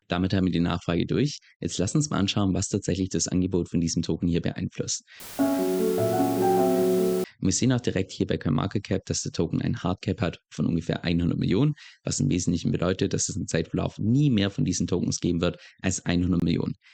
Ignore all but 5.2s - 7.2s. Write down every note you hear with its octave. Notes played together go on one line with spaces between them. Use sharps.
C#4 E5
F#3
A3
A#2 E5
F#5
C#4
F#3 G5
C4 E5
F#3
A3